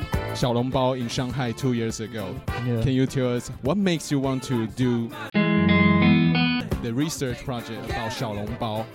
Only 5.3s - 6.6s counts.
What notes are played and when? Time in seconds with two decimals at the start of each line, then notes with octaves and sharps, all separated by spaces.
5.34 E3 G#3
5.57 F#2
5.69 G#3
5.79 E3
6.01 E3 B3
6.24 E2
6.35 B3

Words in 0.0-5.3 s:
Xiaolongbao in Shanghai two years ago. Yeah. Can you tell us what makes you want to do